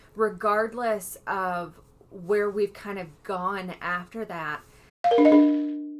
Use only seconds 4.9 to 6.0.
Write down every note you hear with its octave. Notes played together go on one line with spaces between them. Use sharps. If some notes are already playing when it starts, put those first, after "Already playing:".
F5
A#4
D4
D#5
D4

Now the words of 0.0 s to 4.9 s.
regardless of where we've kind of gone after that,